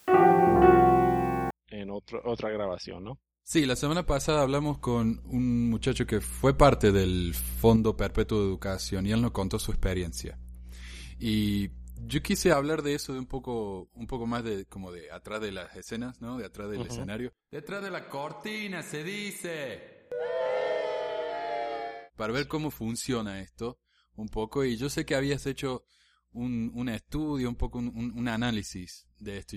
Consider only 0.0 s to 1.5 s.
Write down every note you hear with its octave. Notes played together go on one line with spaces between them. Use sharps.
F#4
F3 G4
F3
F#4
C2
F4
F#4